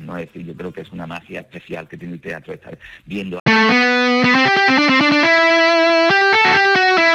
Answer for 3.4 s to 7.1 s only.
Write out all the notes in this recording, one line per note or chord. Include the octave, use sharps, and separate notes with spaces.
A3
B3
B3
C4
G4
G4
C4
D4
C4
D4
D4
E4
G4
A4
F#4
G4
F#4
E4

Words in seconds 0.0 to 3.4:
¿no? Es decir, yo creo que es una magia especial que tiene el teatro estar viendo